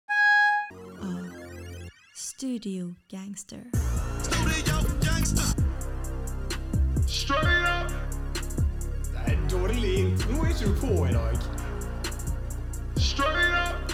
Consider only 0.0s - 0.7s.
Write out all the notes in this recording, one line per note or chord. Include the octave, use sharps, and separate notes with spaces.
G#5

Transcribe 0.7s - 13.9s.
av Studio Gangster. Studio gangster! Straight up! Dårlig lim. Nå er ikke du på i dag. Straight up!